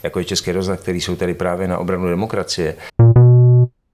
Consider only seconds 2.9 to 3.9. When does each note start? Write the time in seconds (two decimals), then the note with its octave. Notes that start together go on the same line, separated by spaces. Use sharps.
2.99 A#2
3.16 B2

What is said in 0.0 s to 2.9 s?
jako je Český rozhlas, který jsou tady právě na obranu demokracie